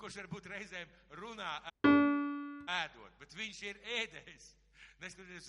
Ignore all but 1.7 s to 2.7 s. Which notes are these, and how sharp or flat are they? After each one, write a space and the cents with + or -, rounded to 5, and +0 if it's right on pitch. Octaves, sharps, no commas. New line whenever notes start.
D4 -40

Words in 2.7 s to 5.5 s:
ēdot, bet viņš ir ēdējis. Neskatoties